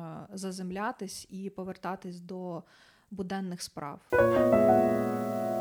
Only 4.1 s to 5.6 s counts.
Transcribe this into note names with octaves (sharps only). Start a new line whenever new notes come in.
B4
A#2 C#5
B3 D#5
G#3 E5
A#2 F#5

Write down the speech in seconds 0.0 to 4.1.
заземлятись і повертатись до буденних справ.